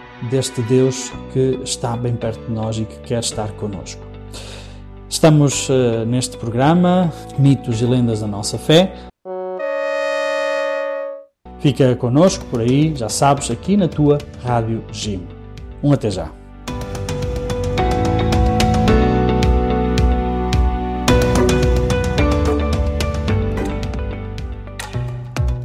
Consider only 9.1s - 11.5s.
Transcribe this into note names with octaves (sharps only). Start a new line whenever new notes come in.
F#3
D4 C#5 D#5